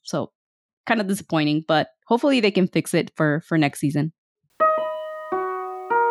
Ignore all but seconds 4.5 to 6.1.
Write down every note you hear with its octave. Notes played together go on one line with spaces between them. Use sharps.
D#5
B5
F#4
A#4